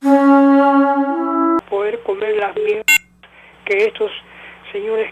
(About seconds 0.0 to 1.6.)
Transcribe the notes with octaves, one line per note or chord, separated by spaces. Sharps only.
C#4
E4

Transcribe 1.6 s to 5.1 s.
poder comer las mierdas que estos señores